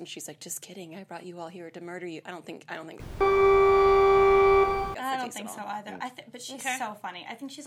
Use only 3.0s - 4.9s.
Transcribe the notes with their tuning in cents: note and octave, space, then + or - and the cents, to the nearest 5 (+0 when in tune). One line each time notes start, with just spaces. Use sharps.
G4 +0 D6 -20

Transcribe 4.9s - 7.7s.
that's I the don't case think at so either. I th- but she's Okay. so funny. I think she's